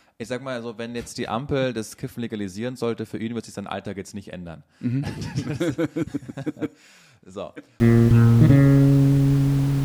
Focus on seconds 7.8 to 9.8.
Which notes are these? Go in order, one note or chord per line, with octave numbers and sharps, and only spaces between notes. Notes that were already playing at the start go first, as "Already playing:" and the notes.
Already playing: A#2
A#2
D#3
C#3